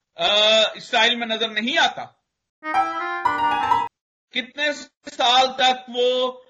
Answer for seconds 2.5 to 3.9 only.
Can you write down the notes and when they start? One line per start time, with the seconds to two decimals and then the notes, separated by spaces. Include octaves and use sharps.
2.64 D#4
2.74 E4 G5
2.93 E4
3.00 F4
3.25 D4 B5
3.38 D4 A#5
3.51 G#5
3.60 C4 A5
3.71 B5